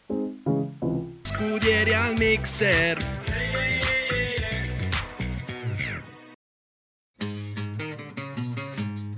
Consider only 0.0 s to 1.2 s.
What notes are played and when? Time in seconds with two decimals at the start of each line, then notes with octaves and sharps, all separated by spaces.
0.09 G#3 C4 D#4
0.46 C#3 E3 G#3
0.82 C#2 C3 E3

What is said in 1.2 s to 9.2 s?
scudieri al mixer.